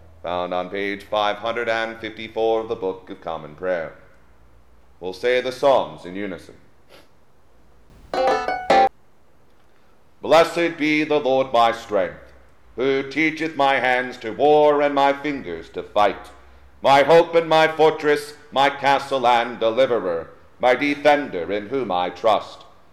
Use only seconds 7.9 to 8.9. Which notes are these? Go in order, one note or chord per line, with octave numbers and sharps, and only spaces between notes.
C4 F#4
B3 A4
F#5
A3 C4 C#4 F4 G4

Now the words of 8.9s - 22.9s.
Blessed be the Lord my strength, who teacheth my hands to war and my fingers to fight, my hope and my fortress, my castle and deliverer, my defender in whom I trust,